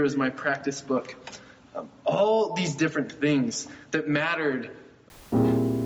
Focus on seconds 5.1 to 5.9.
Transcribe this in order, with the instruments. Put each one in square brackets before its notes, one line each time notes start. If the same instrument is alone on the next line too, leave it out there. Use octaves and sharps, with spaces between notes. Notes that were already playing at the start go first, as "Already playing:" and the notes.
[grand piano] A#2 G3 C4 E4 G#4